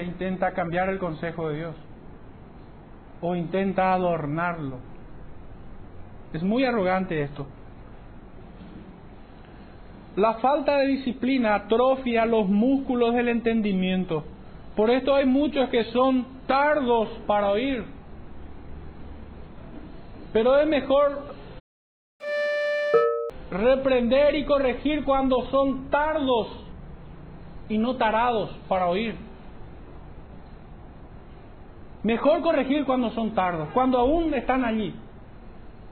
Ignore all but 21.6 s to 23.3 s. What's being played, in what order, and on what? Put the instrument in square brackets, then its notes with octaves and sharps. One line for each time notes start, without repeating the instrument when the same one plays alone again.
[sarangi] D5
[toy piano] A#4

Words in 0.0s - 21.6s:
intenta cambiar el consejo de Dios o intenta adornarlo. Es muy arrogante esto. La falta de disciplina atrofia los músculos del entendimiento. Por esto hay muchos que son tardos para oír. Pero es mejor